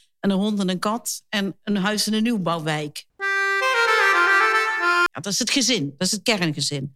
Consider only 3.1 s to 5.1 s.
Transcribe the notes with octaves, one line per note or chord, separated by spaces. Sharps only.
G4
C5
A#4
A4
G4
F4
G4
A4
A4
F4